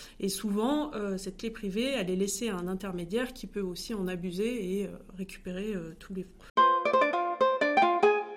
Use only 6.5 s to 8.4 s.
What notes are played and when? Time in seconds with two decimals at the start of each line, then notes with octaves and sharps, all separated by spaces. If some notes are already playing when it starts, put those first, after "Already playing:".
6.57 F4 B4 C5
6.85 D5
6.93 C5
7.01 D4 D5
7.13 F4 F5
7.41 C5
7.61 D4 D5
7.77 G5
7.82 F4 F5
8.03 G#4 G#5